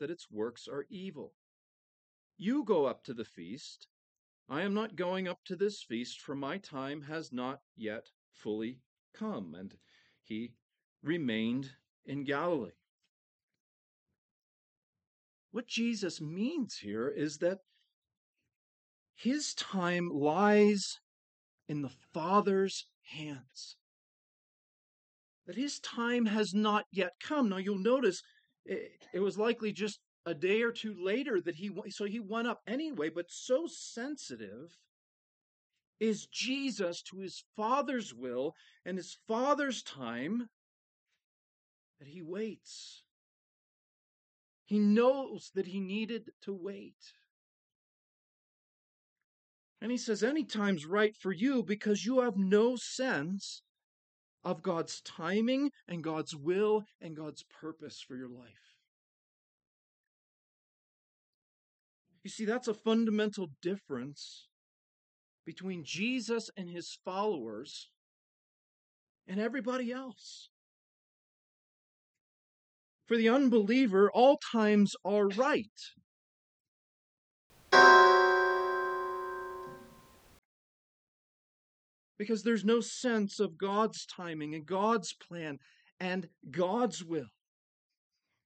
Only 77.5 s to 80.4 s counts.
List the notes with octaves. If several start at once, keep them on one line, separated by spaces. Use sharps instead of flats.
C4 D#4 E4 F#4 G4 C#5